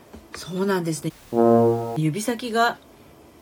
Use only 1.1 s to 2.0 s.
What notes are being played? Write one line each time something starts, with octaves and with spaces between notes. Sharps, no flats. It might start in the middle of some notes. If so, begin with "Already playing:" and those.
A#2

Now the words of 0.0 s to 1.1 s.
そうなんですね。